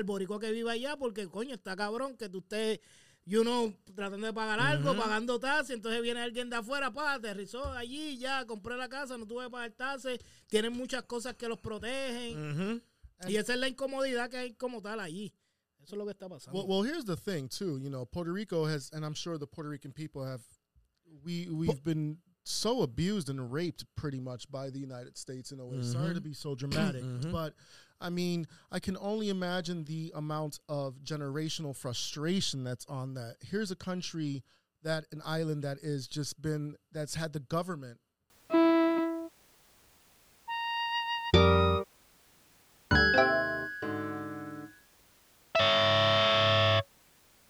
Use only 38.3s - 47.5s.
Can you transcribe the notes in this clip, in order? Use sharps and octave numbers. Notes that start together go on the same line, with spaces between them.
E4
A#5
F2 G3 A#4 D6 D#6
D2 G2 G4 A4 F#6 G#6
D#2 C3 C4 G4 E5
G#2 D3 F#4
C#5 E5